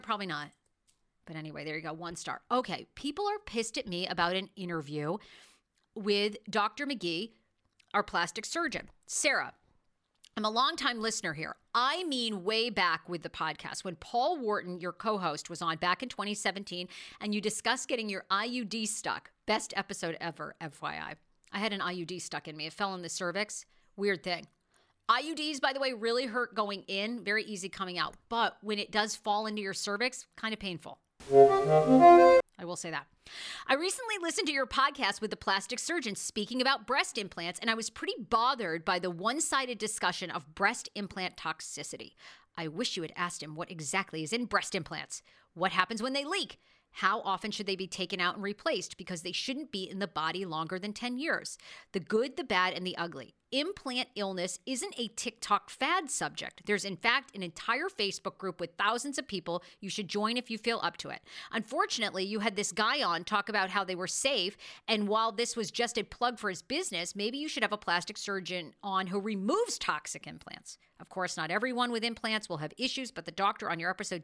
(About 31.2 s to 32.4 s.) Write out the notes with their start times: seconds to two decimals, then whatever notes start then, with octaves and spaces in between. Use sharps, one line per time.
31.29 C#3
31.48 G4
31.64 D#3
31.86 C4
31.99 F4
32.18 C5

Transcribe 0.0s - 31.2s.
Probably not. But anyway, there you go, one star. Okay, people are pissed at me about an interview with Dr. Magge, our plastic surgeon. Sarah, I'm a longtime listener here. I mean, way back with the podcast when Paul Wharton, your co host, was on back in 2017 and you discussed getting your IUD stuck. Best episode ever, FYI. I had an IUD stuck in me, it fell in the cervix. Weird thing. IUDs, by the way, really hurt going in, very easy coming out. But when it does fall into your cervix, kind of painful.